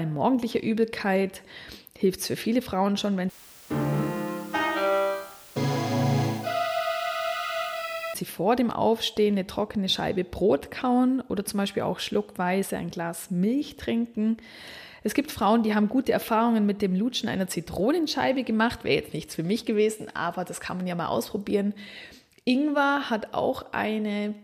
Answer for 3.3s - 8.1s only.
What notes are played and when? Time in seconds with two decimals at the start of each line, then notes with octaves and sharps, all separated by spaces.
3.70 D2 F3 A3 D4
3.93 D#3 G#3 A4
4.54 D#4 E4 G#5 D#6
4.75 G3
5.56 A2 C#3 B3 G#6 C7
6.43 E5 F5 D#6 F#6
7.73 E5 D#7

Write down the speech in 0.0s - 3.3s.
morgendlicher Übelkeit, hilft es für viele Frauen schon, wenn